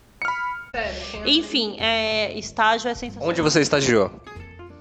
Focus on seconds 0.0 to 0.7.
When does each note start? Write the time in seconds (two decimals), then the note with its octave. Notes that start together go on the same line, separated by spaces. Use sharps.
0.22 C#7
0.25 F6
0.28 B5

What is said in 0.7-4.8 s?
sério, quem Enfim, é, estágio é sensacional. Onde você estagiou?